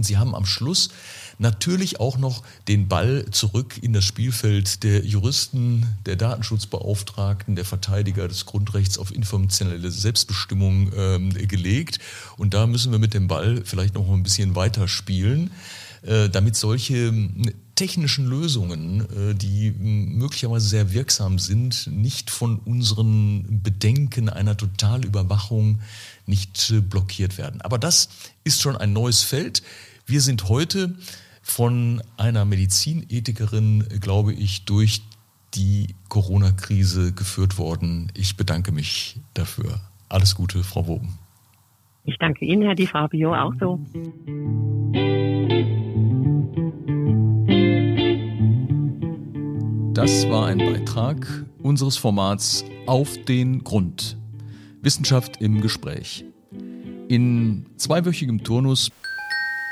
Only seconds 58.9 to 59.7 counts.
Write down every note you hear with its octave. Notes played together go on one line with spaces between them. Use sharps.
G6
G#5
G6 A#6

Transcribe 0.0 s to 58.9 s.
sie haben am Schluss natürlich auch noch den Ball zurück in das Spielfeld der Juristen, der Datenschutzbeauftragten, der Verteidiger des Grundrechts auf informationelle Selbstbestimmung ähm, gelegt und da müssen wir mit dem Ball vielleicht noch ein bisschen weiter spielen. äh, damit solche technischen Lösungen, äh, die möglicherweise sehr wirksam sind, nicht von unseren Bedenken einer Totalüberwachung nicht äh, blockiert werden. Aber das ist schon ein neues Feld. Wir sind heute von einer Medizinethikerin, glaube ich, durch die Corona-Krise geführt worden. Ich bedanke mich dafür. Alles Gute, Frau Woben. Ich danke Ihnen, Herr Di Fabio, auch so. Das war ein Beitrag unseres Formats Auf den Grund. Wissenschaft im Gespräch. In zweiwöchigem Turnus